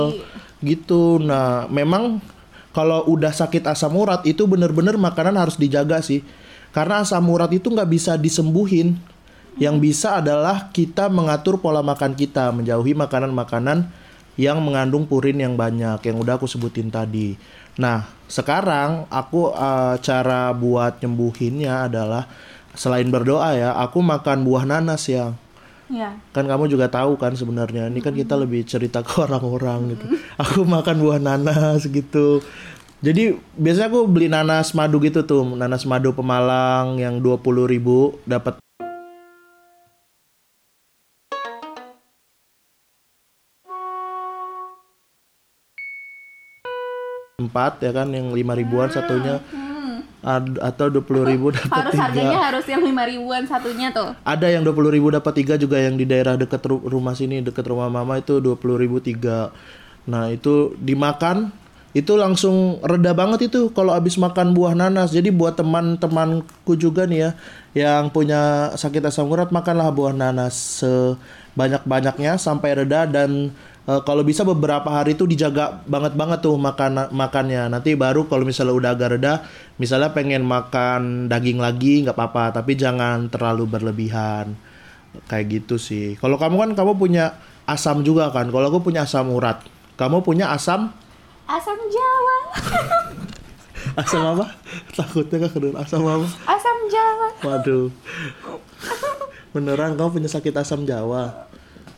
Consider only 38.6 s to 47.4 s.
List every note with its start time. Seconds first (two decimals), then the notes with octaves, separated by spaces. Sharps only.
38.80 F4
41.32 C#5
41.45 A#3
41.62 D#4
41.76 B3
43.69 F#4 C#6
45.78 C#7
46.65 B4